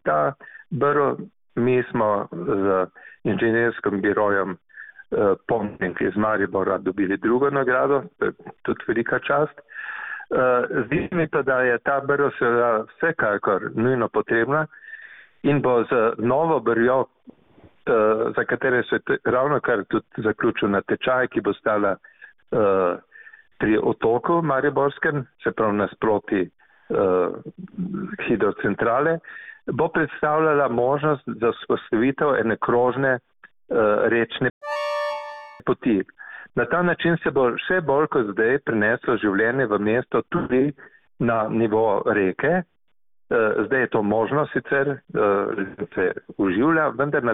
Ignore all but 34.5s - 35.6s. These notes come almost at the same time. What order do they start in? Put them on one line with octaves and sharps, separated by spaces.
D5 A5 A#5 C#6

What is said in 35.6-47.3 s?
poti. Na ta način se bo še bolj kot zdaj preneslo življenje v mesto tudi na nivo reke. Uh, zdaj je to možno sicer, uh, se uživlja, vendar na